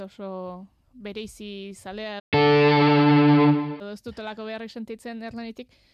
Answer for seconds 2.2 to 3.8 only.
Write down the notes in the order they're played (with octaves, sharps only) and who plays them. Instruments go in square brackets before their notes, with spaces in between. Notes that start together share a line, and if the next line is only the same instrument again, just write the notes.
[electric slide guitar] D3 A4